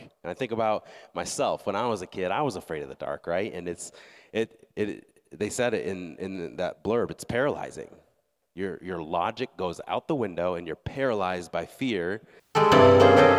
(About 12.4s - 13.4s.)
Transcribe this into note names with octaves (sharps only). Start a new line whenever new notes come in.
G3 G#3 G4 A4
G2 C3 C4 E4 D5 A5
A#3 C4 C#4 G#4 C5
C#4 G4 A4 C5 D#5